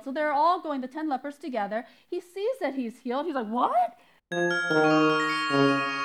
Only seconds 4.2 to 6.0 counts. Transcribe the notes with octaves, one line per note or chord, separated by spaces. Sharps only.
F3 G#6
F6
D#3 F6
C#6
D#6
F6
A#6
C#7
C#3 F7
D#7
C#6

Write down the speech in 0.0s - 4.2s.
So they're all going, the 10 lepers together. He sees that he's healed. He's like, What?